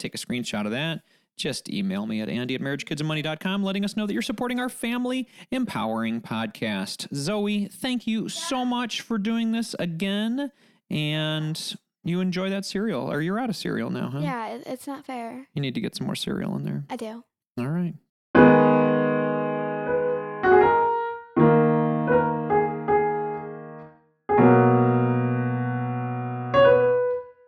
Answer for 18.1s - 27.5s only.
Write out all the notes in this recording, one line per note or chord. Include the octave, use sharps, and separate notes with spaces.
D#3 G#3 B3 B4
B4
F#4
G#4
A#4
D#3 A#3
B4
A#4
G#4
G#4
G#4
B2 F#3 A#3 A#4
C#5
B4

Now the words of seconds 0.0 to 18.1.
Take a screenshot of that. Just email me at andy at marriagekidsandmoney.com letting us know that you're supporting our family empowering podcast. Zoey, thank you so much for doing this again. And you enjoy that cereal, or you're out of cereal now, huh? Yeah, it, it's not fair. You need to get some more cereal in there. I do. All right.